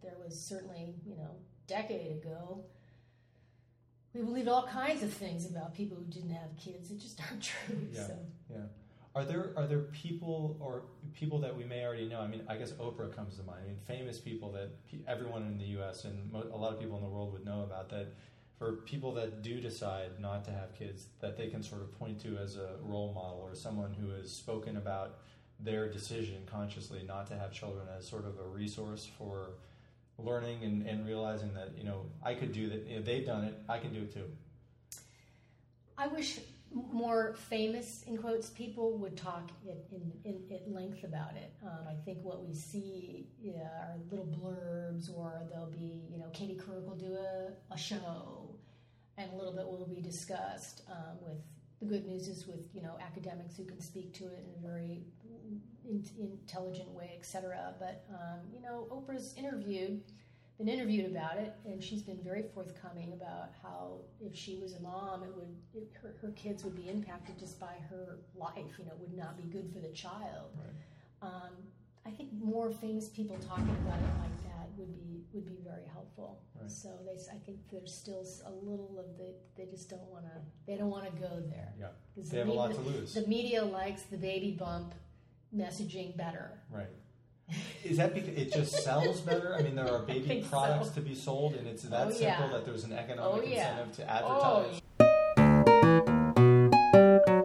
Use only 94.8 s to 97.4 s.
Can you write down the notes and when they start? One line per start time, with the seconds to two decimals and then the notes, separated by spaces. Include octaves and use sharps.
95.00 D#5
95.37 D2
95.67 A#4
95.82 E3
96.07 D#2
96.36 B2
96.72 G#5
96.93 G3
97.27 F#3